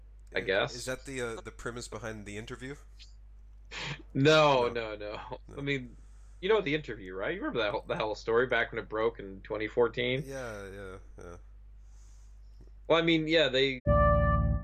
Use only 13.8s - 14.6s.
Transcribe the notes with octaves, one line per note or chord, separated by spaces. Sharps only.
A1 D2 A3 D5